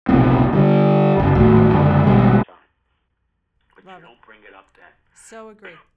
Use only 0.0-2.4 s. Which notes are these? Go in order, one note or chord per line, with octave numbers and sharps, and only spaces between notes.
F1 B1 A#2 C4
D3 G3
F#1 F#2
G#1 D#2 A2 F#3
F#1 D3 G#3
G#1 B2 G3 G#3